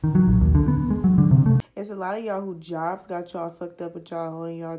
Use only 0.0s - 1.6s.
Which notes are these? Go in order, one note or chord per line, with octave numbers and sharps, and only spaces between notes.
D#3
F#3
A#1
D#2
D3
B3
G#3
F#3
D3
C3
A3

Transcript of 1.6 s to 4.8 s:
It's a lot of y'all who jobs got y'all fucked up but y'all holding y'all